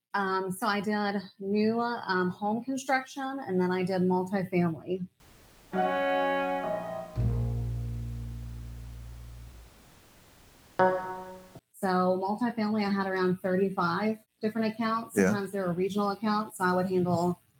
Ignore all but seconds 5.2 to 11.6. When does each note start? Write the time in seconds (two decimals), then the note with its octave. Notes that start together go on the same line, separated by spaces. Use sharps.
5.73 F#3 C#4 D#5 F#5
6.64 A#1 D#5
7.16 A#1 A#3
10.79 F#3